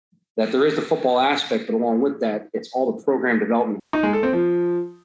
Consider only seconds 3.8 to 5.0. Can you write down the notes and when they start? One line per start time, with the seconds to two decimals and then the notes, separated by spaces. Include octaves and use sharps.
3.93 D#4
4.03 G#3
4.13 A4
4.23 C4
4.33 F3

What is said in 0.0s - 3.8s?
That there is the football aspect, but along with that, it's all the program development